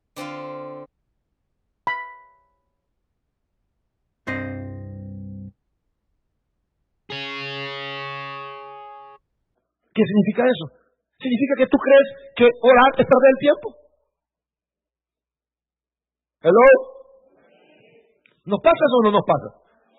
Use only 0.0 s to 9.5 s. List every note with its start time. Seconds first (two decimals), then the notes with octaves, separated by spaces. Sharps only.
0.16 D3 C4 F4 F5
1.87 B5
4.27 C2 G2 C4 C5 D#5
7.10 G#4 C#5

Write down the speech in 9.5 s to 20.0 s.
¿Qué significa eso? Significa que tú crees que orar es perder el tiempo. Hello. ¿Nos pasa eso o no nos pasa?